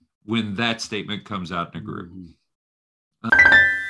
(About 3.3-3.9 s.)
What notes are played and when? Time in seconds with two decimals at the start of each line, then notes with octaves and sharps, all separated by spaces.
3.32 G6
3.39 B6
3.45 G6
3.52 A6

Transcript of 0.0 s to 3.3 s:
when that statement comes out in a group. Mm-hmm.